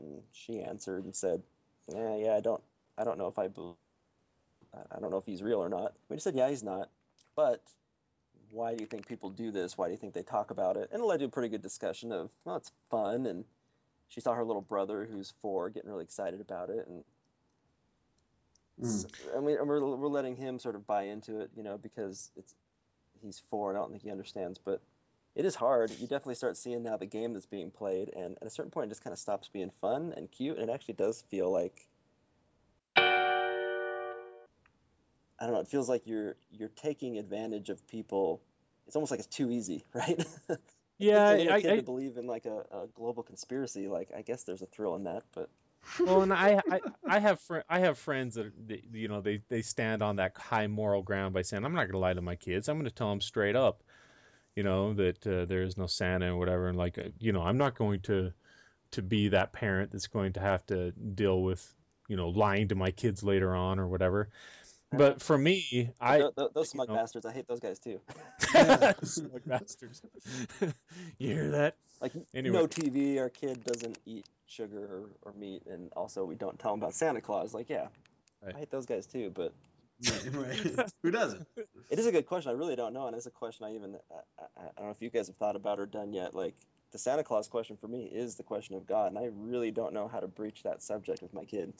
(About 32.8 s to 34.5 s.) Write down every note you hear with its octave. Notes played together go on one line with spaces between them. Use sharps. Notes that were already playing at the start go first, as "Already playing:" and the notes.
F#4 A#4 D5 F#5 G5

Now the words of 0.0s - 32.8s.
And she answered and said, Yeah, yeah, I don't, I don't know if I, bel- I I don't know if he's real or not. We just said, Yeah, he's not. But why do you think people do this? Why do you think they talk about it? And it led to a pretty good discussion of, well, it's fun. And she saw her little brother, who's four, getting really excited about it, and Mm. and, we, and we're, we're letting him sort of buy into it, you know, because it's he's four. and I don't think he understands, but it is hard. You definitely start seeing now the game that's being played, and at a certain point, it just kind of stops being fun and cute, and it actually does feel like